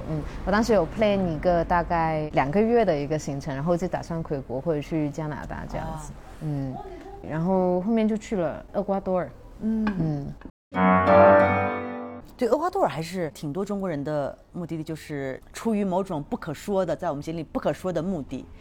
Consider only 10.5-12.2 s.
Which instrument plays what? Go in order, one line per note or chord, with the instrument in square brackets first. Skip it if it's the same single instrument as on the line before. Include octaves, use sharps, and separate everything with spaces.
[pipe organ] F#2 F#3 [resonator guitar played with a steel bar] B3
[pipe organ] G2 G3 [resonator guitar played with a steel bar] E4 A4 D5 F5
[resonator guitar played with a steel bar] B3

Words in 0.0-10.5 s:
嗯，我当时有 plan 一个大概两个月的一个行程，然后就打算回国或者去加拿大这样子。嗯，然后后面就去了厄瓜多尔。嗯嗯